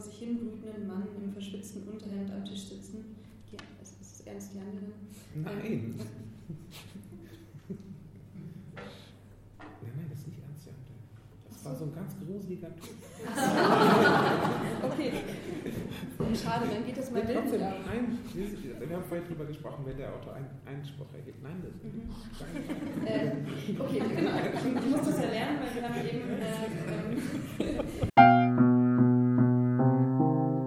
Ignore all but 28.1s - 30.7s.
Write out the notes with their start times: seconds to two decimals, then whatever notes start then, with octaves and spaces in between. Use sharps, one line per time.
28.17 B2 F5 G5
28.58 B2
28.98 B2
29.38 B2
29.79 C3
30.19 D#3